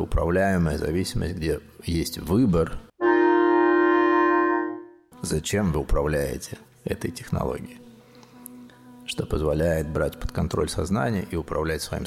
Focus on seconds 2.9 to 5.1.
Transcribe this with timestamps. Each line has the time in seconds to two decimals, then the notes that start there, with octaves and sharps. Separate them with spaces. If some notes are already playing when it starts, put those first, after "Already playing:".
3.01 A#2 D#4 F4